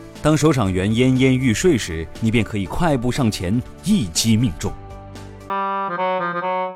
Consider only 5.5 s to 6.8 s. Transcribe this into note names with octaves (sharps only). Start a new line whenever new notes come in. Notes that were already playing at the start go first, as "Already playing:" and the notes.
Already playing: G3
F3
F#3
F3
F3
F#3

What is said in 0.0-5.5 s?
当守场员奄奄欲睡时，你便可以快步上前，一击命中。